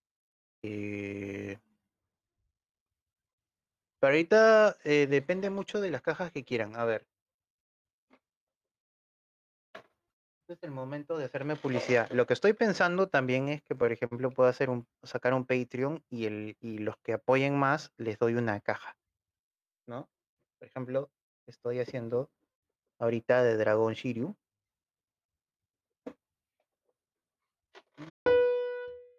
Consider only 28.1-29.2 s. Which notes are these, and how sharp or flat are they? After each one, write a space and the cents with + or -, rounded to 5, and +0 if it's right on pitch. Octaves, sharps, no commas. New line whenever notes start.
B4 -15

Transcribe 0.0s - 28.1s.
Eh, pero ahorita eh, depende mucho de las cajas que quieran. A ver. Es el momento de hacerme publicidad. Lo que estoy pensando también es que, por ejemplo, puedo hacer un, sacar un Patreon y, el, y los que apoyen más les doy una caja. ¿No? Por ejemplo, estoy haciendo ahorita de Dragon Shiryu.